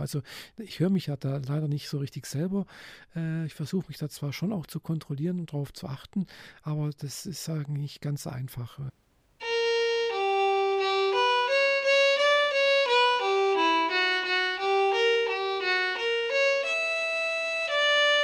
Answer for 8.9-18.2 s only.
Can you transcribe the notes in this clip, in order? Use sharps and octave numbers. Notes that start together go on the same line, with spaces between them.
A#4
G4
G4
B4
C#5
C#5
D5
C#5
B4
G4
E4
F#4
F#4
G4
A#4
G4
F#4
A#4
C#5
E5
D5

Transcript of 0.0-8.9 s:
Also ich höre mich ja da leider nicht so richtig selber. Äh, ich versuche mich da zwar schon auch zu kontrollieren und darauf zu achten, aber das ist nicht ganz einfach.